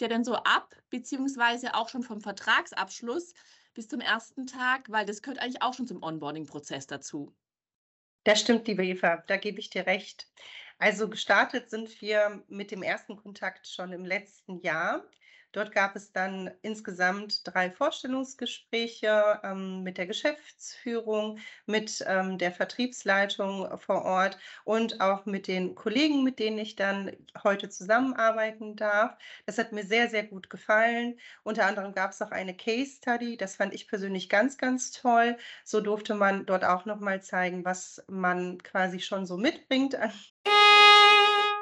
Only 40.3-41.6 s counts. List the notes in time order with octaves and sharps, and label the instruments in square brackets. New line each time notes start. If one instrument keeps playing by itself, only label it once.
[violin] G#4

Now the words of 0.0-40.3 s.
der denn so ab, beziehungsweise auch schon vom Vertragsabschluss? bis zum ersten Tag, weil das gehört eigentlich auch schon zum Onboarding-Prozess dazu. Das stimmt, liebe Eva, da gebe ich dir recht. Also gestartet sind wir mit dem ersten Kontakt schon im letzten Jahr. Dort gab es dann insgesamt drei Vorstellungsgespräche ähm, mit der Geschäftsführung, mit ähm, der Vertriebsleitung vor Ort und auch mit den Kollegen, mit denen ich dann heute zusammenarbeiten darf. Das hat mir sehr, sehr gut gefallen. Unter anderem gab es auch eine Case Study. Das fand ich persönlich ganz, ganz toll. So durfte man dort auch nochmal zeigen, was man quasi schon so mitbringt an